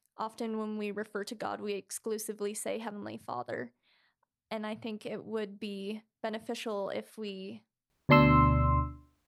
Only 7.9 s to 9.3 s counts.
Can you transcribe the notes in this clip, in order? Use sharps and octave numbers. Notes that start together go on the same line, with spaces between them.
D2 B2 D4 C6 E6